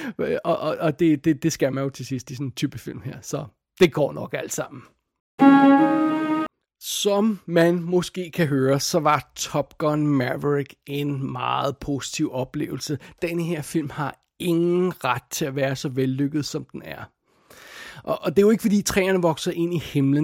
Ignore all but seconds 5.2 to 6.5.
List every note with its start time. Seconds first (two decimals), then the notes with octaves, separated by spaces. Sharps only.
5.39 C#4
5.79 D#4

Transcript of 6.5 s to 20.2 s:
Som man måske kan høre, så var Top Gun Maverick en meget positiv oplevelse. Denne her film har ingen ret til at være så vellykket, som den er. Og, og det er jo ikke, fordi træerne vokser ind i himlen.